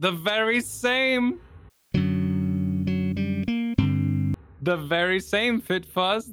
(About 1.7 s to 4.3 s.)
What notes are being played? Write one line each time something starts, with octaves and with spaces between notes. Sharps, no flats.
F#2 D3 F#3
F#3
G3
A#3
G2 D3 C4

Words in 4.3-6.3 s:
The very same, Fit Fuzz.